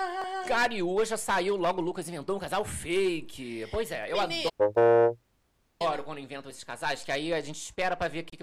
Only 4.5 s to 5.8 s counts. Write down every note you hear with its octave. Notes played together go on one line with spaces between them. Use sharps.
G#2
A#2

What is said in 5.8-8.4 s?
adoro quando inventam esses casais, que aí a gente espera pra ver o que, que